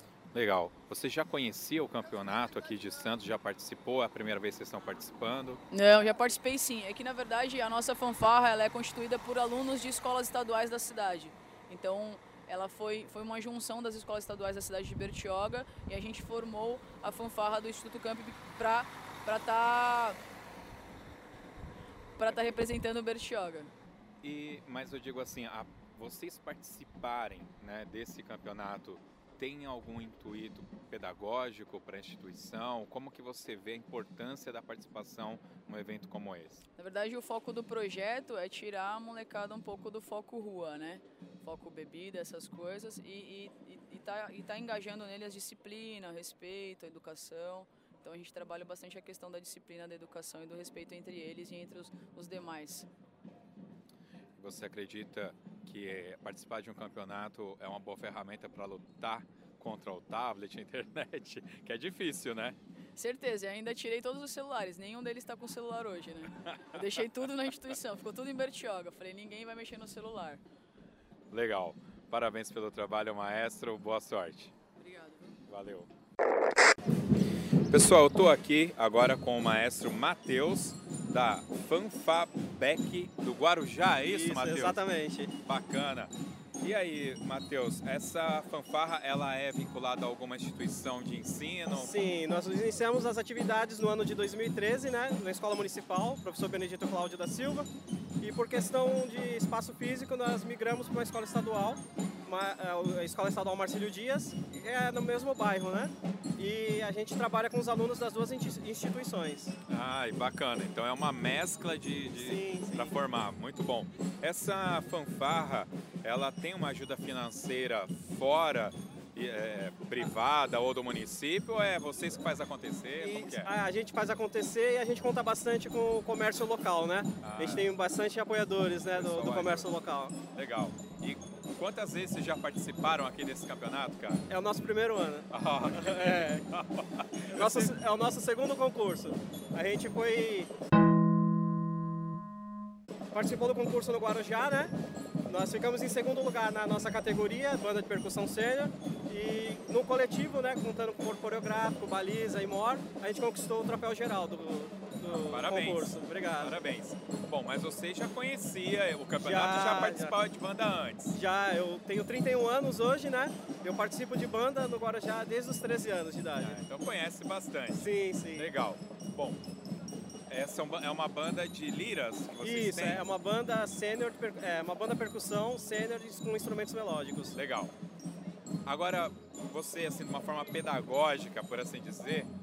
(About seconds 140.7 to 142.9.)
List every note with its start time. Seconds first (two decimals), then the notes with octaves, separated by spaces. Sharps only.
140.72 E3 G#3